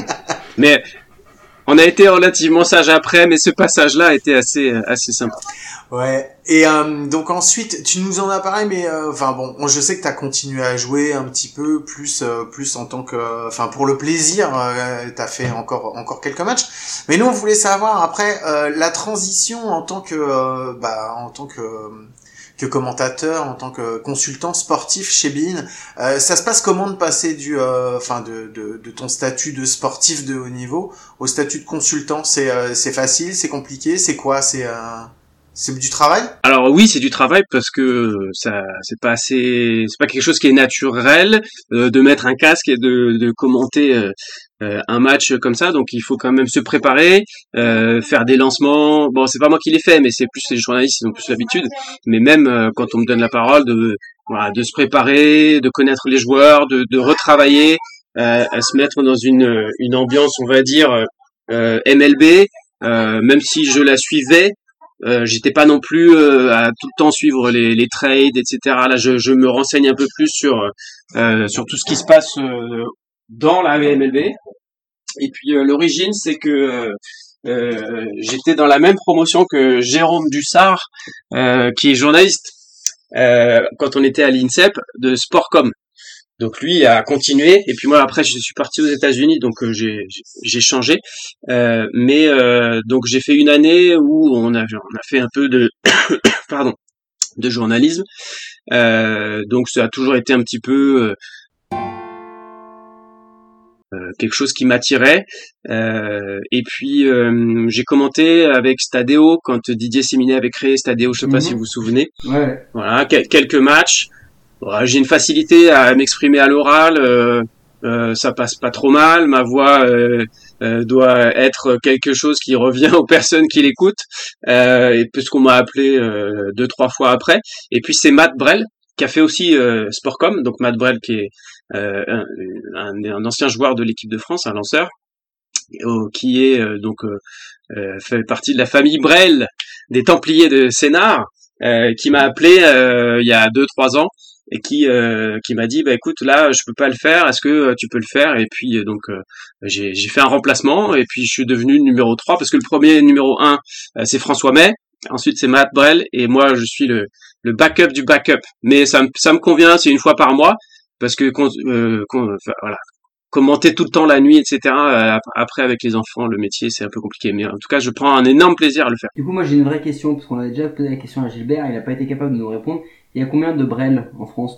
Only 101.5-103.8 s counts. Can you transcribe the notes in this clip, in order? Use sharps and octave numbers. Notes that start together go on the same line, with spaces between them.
A3 F4 G5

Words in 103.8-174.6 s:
quelque chose qui m'attirait Euh, et puis euh, j'ai commenté avec Stadeo quand Didier Séminet avait créé Stadeo je sais pas Mhm. si vous vous souvenez Ouais. voilà, quel- quelques matchs. Voilà, J'ai une facilité à m'exprimer à l'oral. euh, euh, ça passe pas trop mal. Ma voix euh, euh, doit être quelque chose qui revient aux personnes qui l'écoutent. Euh, et puisqu'on m'a appelé euh, deux trois fois après. Et puis c'est Matt Brel qui a fait aussi euh, Sportcom. Donc Matt Brel qui est euh, un, un- un ancien joueur de l'équipe de France, un lanceur, euh, qui est euh, donc euh, euh, fait partie de la famille Brel des Templiers de Sénart euh, qui m'a appelé euh, il y a deux trois ans et qui euh, qui m'a dit bah écoute là je peux pas le faire est-ce que euh, tu peux le faire? Et puis euh, donc euh, j'ai fait un remplacement et puis je suis devenu numéro 3 parce que le premier numéro 1 euh, c'est François May ensuite c'est Matt Brel et moi je suis le le backup du backup. Mais ça me ça me convient c'est une fois par mois parce que euh, con- enfin, voilà commenter tout le temps la nuit etc euh, après avec les enfants le métier c'est un peu compliqué mais en tout cas je prends un énorme plaisir à le faire Du coup, moi j'ai une vraie question, parce qu'on a déjà posé la question à Gilbert, il a pas été capable de nous répondre. Il y a combien de Brel en France?